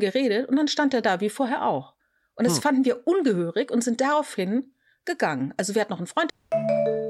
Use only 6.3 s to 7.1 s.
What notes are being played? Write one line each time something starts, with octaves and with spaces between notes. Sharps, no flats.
D3 A3 E5
D5
A4